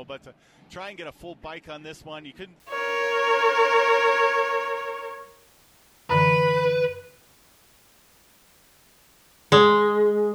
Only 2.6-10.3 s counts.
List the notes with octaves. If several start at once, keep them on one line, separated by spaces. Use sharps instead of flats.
A#4 C#5
F#2 D3 E3 B4 B5
G#3